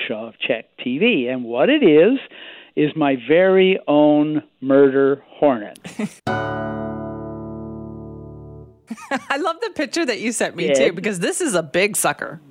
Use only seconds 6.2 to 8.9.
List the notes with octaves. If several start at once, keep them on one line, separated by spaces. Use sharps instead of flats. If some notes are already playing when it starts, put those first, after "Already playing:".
D2 A2 F#5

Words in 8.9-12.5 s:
I love the picture that you sent me Dead. too, because this is a big sucker.